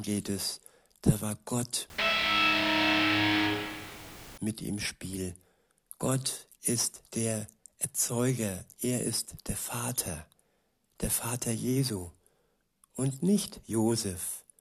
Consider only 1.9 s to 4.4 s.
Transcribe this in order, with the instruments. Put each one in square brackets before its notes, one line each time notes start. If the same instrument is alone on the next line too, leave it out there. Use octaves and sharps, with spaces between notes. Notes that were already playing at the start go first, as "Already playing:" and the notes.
[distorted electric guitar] G#2 E5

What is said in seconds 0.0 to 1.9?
geht es. Da war Gott